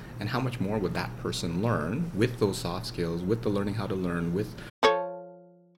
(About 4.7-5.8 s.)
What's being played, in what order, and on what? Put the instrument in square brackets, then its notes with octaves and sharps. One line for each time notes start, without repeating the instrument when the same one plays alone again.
[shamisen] F3 A4 C#5